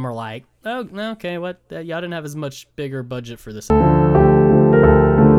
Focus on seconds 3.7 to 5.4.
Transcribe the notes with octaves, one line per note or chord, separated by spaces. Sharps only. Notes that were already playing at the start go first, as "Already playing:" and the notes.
Already playing: D2 A4
D3 F3 A3
D2 G4
D3 F3 A3
A#4
D2 A4
D3 F3 A3